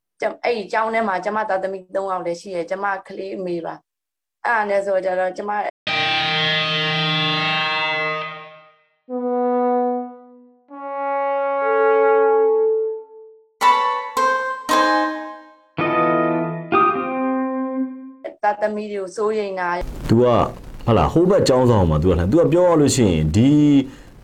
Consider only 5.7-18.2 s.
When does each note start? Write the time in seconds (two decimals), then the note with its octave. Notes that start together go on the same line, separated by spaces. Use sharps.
5.88 D#5 G5
9.10 B3
10.71 C#4
11.64 A4
13.61 B4 C#5 A5 B5
14.17 C5
14.69 D#4 C5 G#5
15.78 E3 B3 F4 A4 D#5
16.72 F4 G4 D#6
16.95 C4